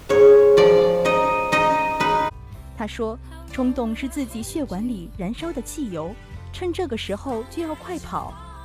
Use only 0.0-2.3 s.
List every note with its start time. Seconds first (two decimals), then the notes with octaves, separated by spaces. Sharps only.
0.09 G#2 C#5
0.57 F3 D5
1.05 D#4 D#5
1.52 D#4 D#5
2.00 D#4 B4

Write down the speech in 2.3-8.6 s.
他说：“冲动是自己血管里燃烧的汽油，趁这个时候就要快跑，